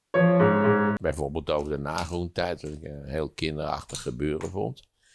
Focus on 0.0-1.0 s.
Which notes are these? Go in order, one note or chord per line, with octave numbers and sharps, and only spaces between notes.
F3 C#5
G#2
G#2